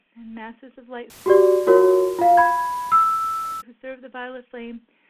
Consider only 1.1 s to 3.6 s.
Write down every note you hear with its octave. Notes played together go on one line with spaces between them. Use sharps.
F#4 G4 D5
F4 F#4 A#4 C#5
F4 F5
B5 G#6
E6